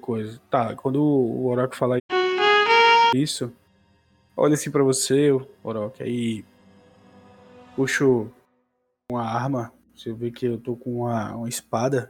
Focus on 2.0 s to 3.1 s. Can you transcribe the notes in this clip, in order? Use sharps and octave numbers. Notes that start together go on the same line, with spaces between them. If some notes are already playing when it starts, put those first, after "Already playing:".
F#4
G#4
A#4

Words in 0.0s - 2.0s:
coisa. Tá, quando o Orochi fala